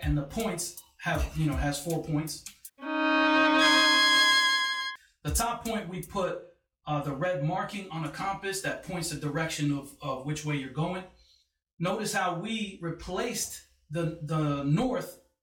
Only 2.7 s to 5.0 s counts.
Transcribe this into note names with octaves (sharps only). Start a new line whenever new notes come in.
C#4 D#4
C6 G#6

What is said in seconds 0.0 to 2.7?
And the points have, you know, has four points.